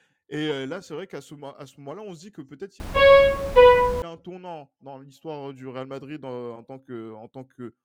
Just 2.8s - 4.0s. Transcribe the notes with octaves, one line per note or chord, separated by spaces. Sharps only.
C#5
B4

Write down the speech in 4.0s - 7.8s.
y a un tournant dans l'histoire du Real Madrid en, tant que, en tant que